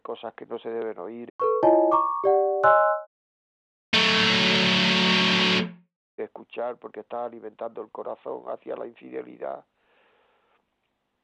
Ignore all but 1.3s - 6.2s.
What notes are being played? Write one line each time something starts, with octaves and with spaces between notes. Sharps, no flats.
A4 B4 C#6
E4 F4 C#5 D#5 G#5 A5
A#5 C#6 D6
G4 D5 F#5
C#5 D#5 G#5 C6 E6 F#6
F#3 A3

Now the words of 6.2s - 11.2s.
escuchar, porque está alimentando el corazón hacia la infidelidad.